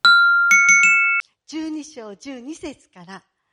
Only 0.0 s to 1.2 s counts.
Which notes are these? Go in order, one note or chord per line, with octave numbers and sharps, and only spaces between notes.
F6
C#7
C#7
E7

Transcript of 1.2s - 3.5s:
12章12節から、